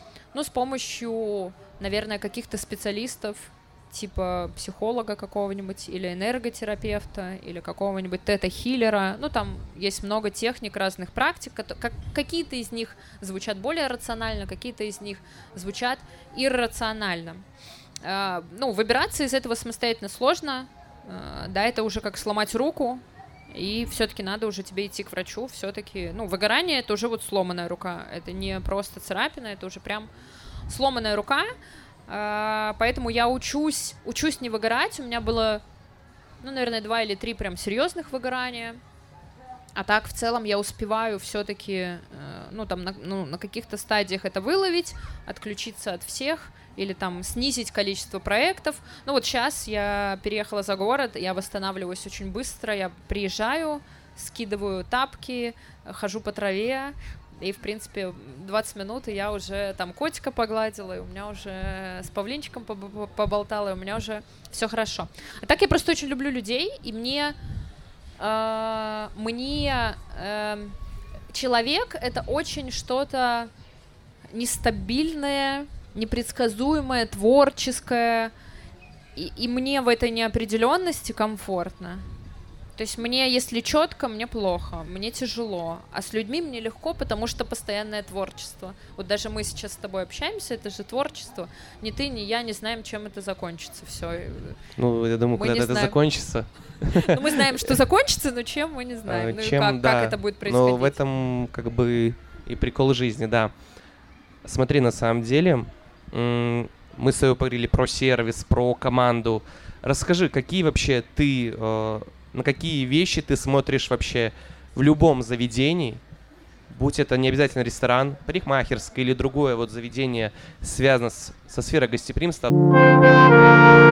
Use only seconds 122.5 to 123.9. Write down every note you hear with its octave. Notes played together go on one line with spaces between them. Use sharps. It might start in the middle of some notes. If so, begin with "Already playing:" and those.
Already playing: D3 F3
C4 C5
C4 C5
A#3 A#4